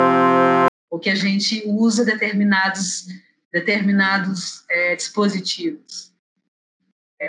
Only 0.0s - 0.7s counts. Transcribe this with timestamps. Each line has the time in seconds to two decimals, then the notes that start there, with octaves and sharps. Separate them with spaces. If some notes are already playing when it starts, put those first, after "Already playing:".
Already playing: C3 F3 C4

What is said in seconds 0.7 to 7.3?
ou que a gente usa determinados, determinados é, dispositivos é